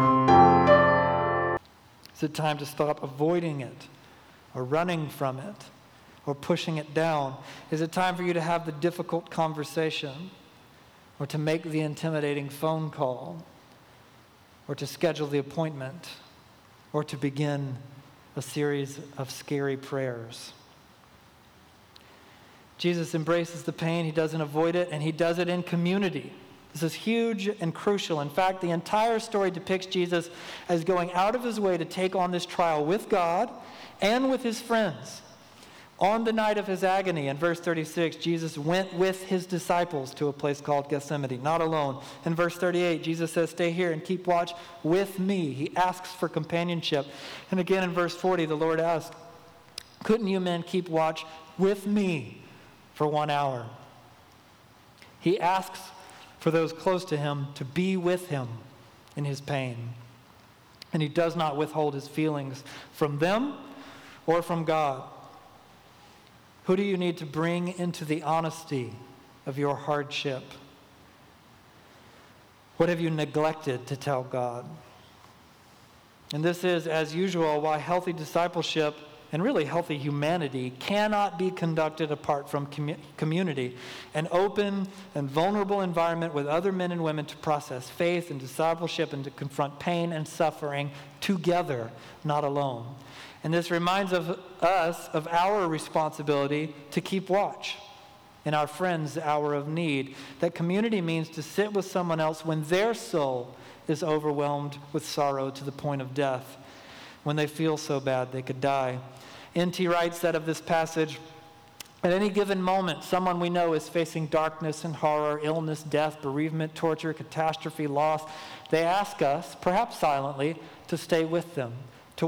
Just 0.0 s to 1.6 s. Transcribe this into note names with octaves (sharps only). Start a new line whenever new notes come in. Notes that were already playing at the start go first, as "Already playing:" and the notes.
Already playing: C3 C6
F2 G5
D5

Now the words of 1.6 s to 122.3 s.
Is it time to stop avoiding it or running from it or pushing it down? Is it time for you to have the difficult conversation or to make the intimidating phone call? Or to schedule the appointment, or to begin a series of scary prayers. Jesus embraces the pain, he doesn't avoid it, and he does it in community. This is huge and crucial. In fact, the entire story depicts Jesus as going out of his way to take on this trial with God and with his friends. On the night of his agony, in verse 36, Jesus went with his disciples to a place called Gethsemane, not alone. In verse 38, Jesus says, Stay here and keep watch with me. He asks for companionship. And again in verse 40, the Lord asks, Couldn't you men keep watch with me for one hour? He asks for those close to him to be with him in his pain. And he does not withhold his feelings from them or from God. Who do you need to bring into the honesty of your hardship? What have you neglected to tell God? And this is, as usual, why healthy discipleship and really healthy humanity cannot be conducted apart from community. An open and vulnerable environment with other men and women to process faith and discipleship and to confront pain and suffering together, not alone. And this reminds of us of our responsibility to keep watch in our friends' hour of need. That community means to sit with someone else when their soul is overwhelmed with sorrow to the point of death, when they feel so bad they could die. N.T. writes that of this passage, at any given moment, someone we know is facing darkness and horror, illness, death, bereavement, torture, catastrophe, loss. They ask us, perhaps silently, to stay with them to